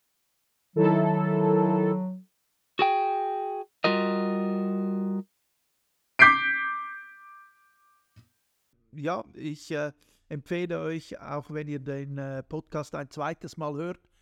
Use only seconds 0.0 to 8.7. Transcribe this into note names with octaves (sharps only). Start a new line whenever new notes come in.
D#3 F#3 E4 A4
F#4 G#4 G5
G3 F4 F#4 A#4 D#5
D6 G6 B6 C7 D7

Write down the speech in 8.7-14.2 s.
ja, ich äh, empfehle euch, auch wenn ihr den äh, Podcast ein zweites Mal hört,